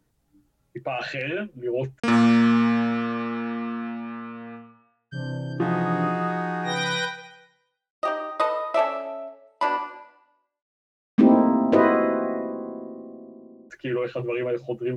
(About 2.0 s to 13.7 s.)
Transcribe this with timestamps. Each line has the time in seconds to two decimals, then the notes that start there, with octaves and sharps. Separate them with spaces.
2.03 A#2 A#3
5.12 C3 E3 D4 G6
5.60 F3 D#4 F#4 G#4
6.64 C#3 B4 G5 A#6
8.03 D#4 G4 D#5
8.40 A4 B4 D#5
8.74 C#4 A4 D5 E5
9.61 B2 D4 B5
11.18 A3 A#3 C4 D#4 E4 G4
11.72 E4 F#4 G4 B4 C5 D#5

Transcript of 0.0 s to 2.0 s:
וטיפה אחר, לראות